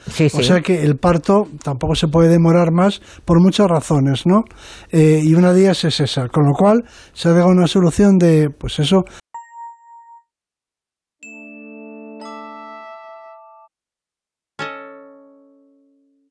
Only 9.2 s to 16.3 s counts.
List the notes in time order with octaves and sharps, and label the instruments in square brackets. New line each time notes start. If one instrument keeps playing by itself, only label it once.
[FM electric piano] A#5
[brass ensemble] A3 D4 [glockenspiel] E7
[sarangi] E5 [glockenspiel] A5 D6
[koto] C#4 A4 D#5